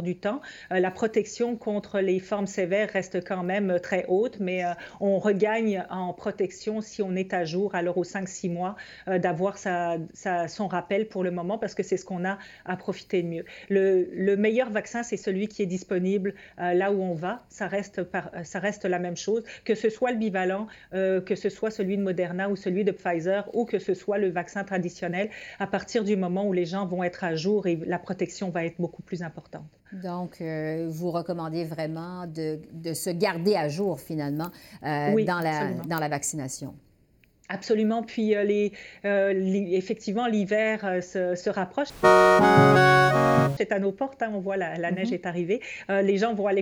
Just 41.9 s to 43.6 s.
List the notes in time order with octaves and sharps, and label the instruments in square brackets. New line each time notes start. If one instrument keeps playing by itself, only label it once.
[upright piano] F#3 [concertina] F#4 A#4 D#5
[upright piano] F#3 [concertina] G#3 C#4 G#4 F#5
[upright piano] C#3
[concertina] F#4 C#5 F#5
A#3 C#4 F#4 D#5
[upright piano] C#3